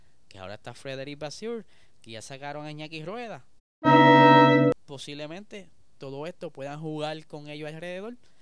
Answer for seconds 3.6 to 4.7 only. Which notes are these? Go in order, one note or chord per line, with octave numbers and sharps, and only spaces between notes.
C#3 B3 D4 D#4 E5